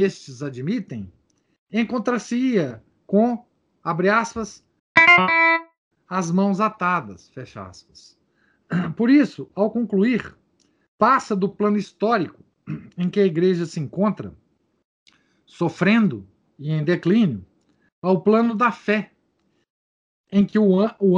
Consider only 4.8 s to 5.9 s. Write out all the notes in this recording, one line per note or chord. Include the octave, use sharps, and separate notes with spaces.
E4
F4
F#3
E4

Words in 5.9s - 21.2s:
as mãos atadas, fecha aspas. Por isso, ao concluir, passa do plano histórico em que a igreja se encontra, sofrendo e em declínio, ao plano da fé, em que o,